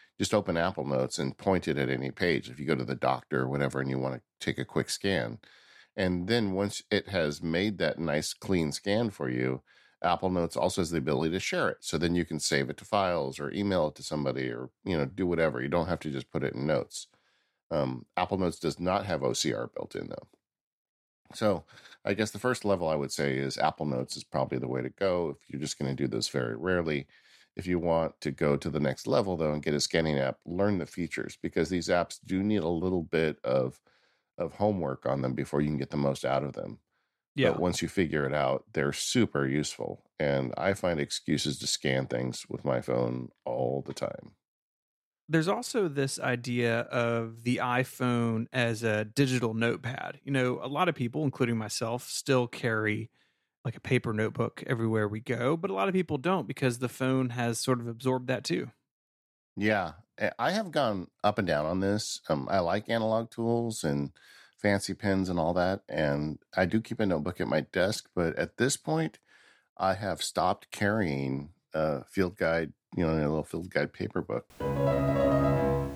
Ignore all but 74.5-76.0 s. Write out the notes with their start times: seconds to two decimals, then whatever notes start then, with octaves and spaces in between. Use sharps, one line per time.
74.60 C#2 B4
74.76 C#3 C#5
74.87 E5
74.92 C#3 D#5
75.07 C#2 E5
75.15 C#5
75.20 D#5
75.24 C#3
75.32 D#5
75.40 C#2 E5
75.56 C#2